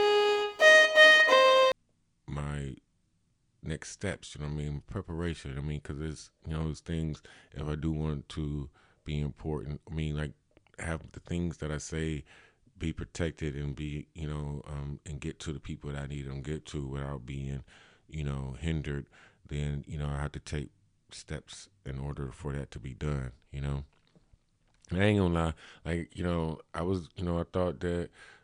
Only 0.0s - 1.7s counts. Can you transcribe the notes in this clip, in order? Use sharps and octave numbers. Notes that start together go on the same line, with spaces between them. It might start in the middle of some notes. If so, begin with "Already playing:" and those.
Already playing: G#4
D#5
D#5
C5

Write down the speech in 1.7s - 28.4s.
my next steps, you know what I mean? Preparation, I mean, because it's, you know, it's things, if I do want to be important, I mean, like, have the things that I say be protected and be, you know, um, and get to the people that I need them get to without being, you know, hindered, then, you know, I have to take steps in order for that to be done, you know. And I ain't gonna lie, like, you know, I was, you know, I thought that,